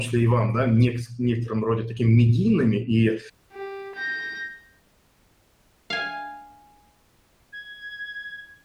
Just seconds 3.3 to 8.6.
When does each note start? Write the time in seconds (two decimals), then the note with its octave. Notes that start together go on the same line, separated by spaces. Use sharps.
3.52 G4
3.95 G6 A#6
5.90 F5 G#5
7.52 G#6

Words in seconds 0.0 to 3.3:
числе и вам, да, в некотором роде такими медийными, и